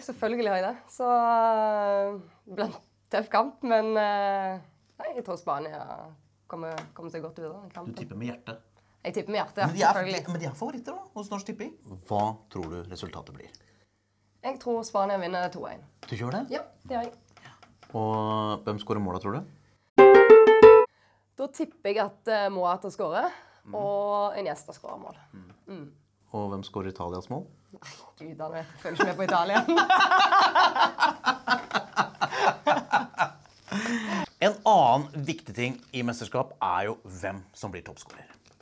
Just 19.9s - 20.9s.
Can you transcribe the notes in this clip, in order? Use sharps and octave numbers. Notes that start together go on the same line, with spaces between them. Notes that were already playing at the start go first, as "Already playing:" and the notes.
G4 C5
A#4
A4
A4
A4 B4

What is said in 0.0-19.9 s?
Selvfølgelig har jeg det. Så eh, det blir en tøff kamp, men eh, nei, jeg tror Spania kommer, kommer seg godt videre. i Du tipper med hjertet. Jeg tipper med hjertet, Men de ja, er, selvfølgelig. men de er favoritter da, hos Norsk Tipping. Hva tror du resultatet blir? Jeg tror Spania vinner 2-1. Du gjør det? Ja, det gjør jeg. Og hvem skårer måla, tror du?